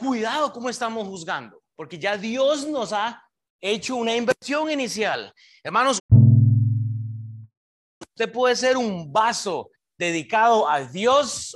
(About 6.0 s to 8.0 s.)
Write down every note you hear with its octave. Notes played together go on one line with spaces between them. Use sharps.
A2 C3 A3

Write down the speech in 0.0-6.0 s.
cuidado cómo estamos juzgando, porque ya Dios nos ha hecho una inversión inicial. Hermanos,